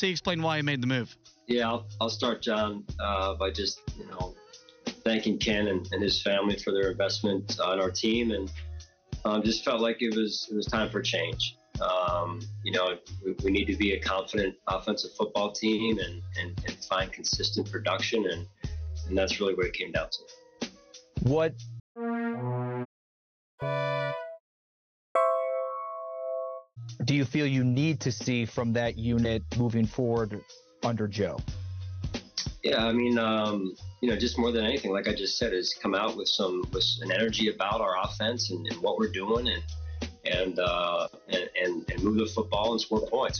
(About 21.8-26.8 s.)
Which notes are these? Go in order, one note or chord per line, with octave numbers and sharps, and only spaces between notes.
A#3
B2
C#3 B4 D5 E5
C5 E5 C#6